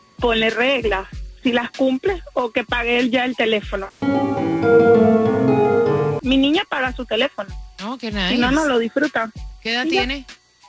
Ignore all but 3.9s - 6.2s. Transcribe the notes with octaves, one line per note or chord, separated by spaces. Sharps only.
C#4
G4
E3
A#3
A#3
A3
C3
G#4
A#3
D3